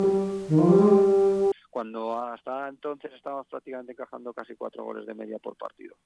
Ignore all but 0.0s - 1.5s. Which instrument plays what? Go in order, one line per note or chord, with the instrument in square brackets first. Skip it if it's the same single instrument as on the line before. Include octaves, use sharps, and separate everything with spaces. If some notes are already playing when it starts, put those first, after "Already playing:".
Already playing: [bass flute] G3
D#3
F3
G3
G#3
G3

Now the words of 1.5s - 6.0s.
cuando hasta entonces estábamos prácticamente encajando casi cuatro goles de media por partido.